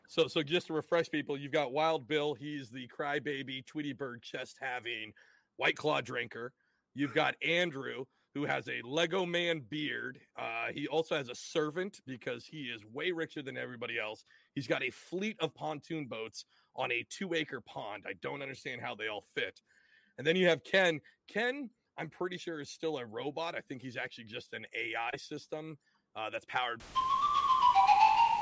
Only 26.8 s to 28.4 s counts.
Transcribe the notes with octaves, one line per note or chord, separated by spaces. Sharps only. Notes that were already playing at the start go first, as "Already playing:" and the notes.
C6
C#6
D6
C#6
C6
B5
G5
G#5
A5
A#5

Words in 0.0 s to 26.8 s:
So, so just to refresh people, you've got Wild Bill. He's the crybaby, Tweety Bird chest having White Claw drinker. You've got Andrew, who has a Lego man beard. Uh, he also has a servant because he is way richer than everybody else. He's got a fleet of pontoon boats on a two acre pond. I don't understand how they all fit. And then you have Ken. Ken, I'm pretty sure, is still a robot. I think he's actually just an AI system uh, that's powered